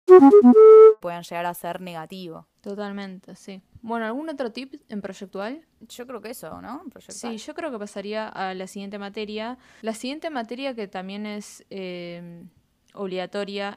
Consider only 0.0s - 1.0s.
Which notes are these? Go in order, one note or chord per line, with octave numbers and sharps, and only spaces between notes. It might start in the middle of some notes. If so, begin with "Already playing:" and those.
F#4
C#4
G#4
B3
A4